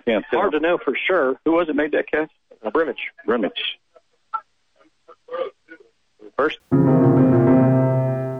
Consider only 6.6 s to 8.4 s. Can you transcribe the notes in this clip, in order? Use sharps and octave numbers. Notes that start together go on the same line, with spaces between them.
C#3 F3
C3 D#3
A#2 C#3
C3
A#2
C3